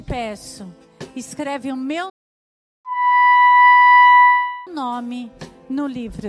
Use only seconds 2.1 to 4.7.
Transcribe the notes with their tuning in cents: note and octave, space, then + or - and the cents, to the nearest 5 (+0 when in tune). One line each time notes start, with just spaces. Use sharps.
B5 -5